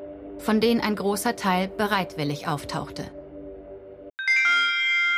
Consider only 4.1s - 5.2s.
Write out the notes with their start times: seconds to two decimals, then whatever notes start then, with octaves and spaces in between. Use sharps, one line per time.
4.19 G6
4.28 C7
4.36 D7
4.45 F6